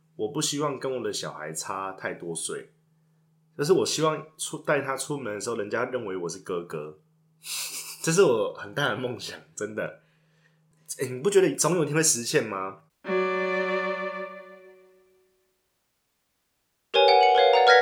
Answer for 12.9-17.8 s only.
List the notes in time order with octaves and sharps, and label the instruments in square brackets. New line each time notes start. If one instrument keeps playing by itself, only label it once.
[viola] F#3 D5
[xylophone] G4 A#4 B4 C#5 G#5
F#5 G5
C#7 F#7
A#4 B4 C#5 F5
D5 F#5 A#5
B4 F6 G#6 A#6 B6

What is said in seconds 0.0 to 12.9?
我不希望跟我的小孩差太多岁，就是我希望出带他出门的时候，人家认为我是哥哥，这是我很大的梦想，真的。哎、你不觉得总有一天会实现吗？